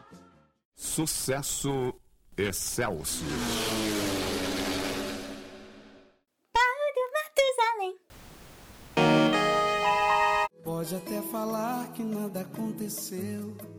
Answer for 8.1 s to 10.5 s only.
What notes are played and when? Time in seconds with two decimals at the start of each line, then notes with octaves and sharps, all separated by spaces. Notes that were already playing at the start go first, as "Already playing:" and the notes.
8.97 D#3 F#3 A#3 D#7 G7
9.33 G#4 D#5
9.83 G#5 B5 E7
10.08 A#5 C6 A#6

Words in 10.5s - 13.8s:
Pode até falar que nada aconteceu,